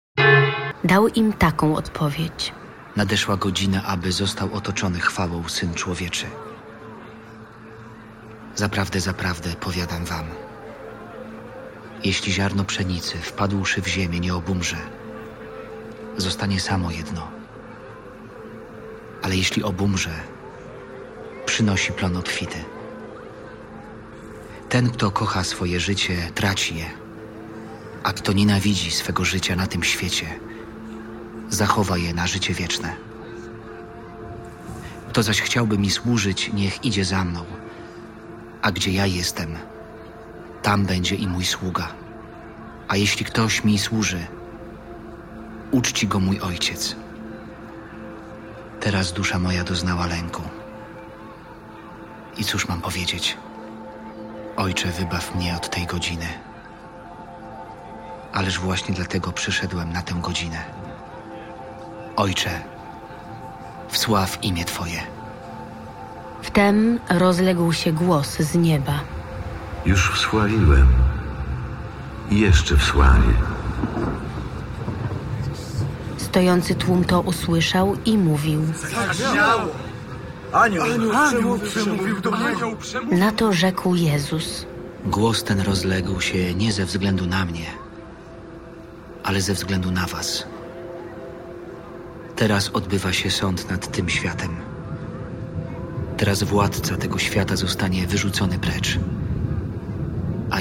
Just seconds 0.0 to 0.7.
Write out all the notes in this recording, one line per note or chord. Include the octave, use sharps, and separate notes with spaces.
C#3 A3 C4 F4 G#4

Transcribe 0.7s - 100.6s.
dał im taką odpowiedź. Nadeszła godzina, aby został otoczony chwałą Syn Człowieczy. Zaprawdę, zaprawdę, powiadam wam. Jeśli ziarno pszenicy wpadłszy w ziemię nie obumrze, zostanie samo jedno. Ale jeśli obumrze, przynosi plon obfity. Ten, kto kocha swoje życie, traci je, a kto nienawidzi swego życia na tym świecie, zachowa je na życie wieczne. Kto zaś chciałby mi służyć, niech idzie za mną, a gdzie ja jestem, tam będzie i mój sługa. A jeśli ktoś mi służy, uczci go mój ojciec. Teraz dusza moja doznała lęku. I cóż mam powiedzieć? Ojcze, wybaw mnie od tej godziny. Ależ właśnie dlatego przyszedłem na tę godzinę. Ojcze, wsław imię Twoje. Wtem rozległ się głos z nieba. Już wsławiłem. I jeszcze wsławię. Stojący tłum to usłyszał i mówił. Na to rzekł Jezus. Głos ten rozległ się nie ze względu na mnie, ale ze względu na Was. Teraz odbywa się sąd nad tym światem. Teraz władca tego świata zostanie wyrzucony precz. A